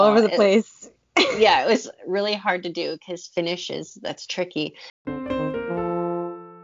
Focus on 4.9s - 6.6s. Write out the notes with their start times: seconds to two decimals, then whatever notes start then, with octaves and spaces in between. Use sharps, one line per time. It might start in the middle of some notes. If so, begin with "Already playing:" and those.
5.07 D3 C4 C5
5.26 D5
5.30 C4 C5
5.38 D#3
5.54 A#3 A#4
5.69 F3
5.77 A4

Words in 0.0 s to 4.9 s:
all all, over the it- place. yeah, it was really hard to do because Finnish is that's tricky.